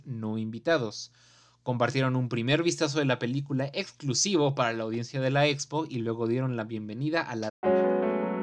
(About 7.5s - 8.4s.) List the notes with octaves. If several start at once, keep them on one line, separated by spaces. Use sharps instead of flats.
F#3 G#3 C#4 F#4
B3
A3
F#3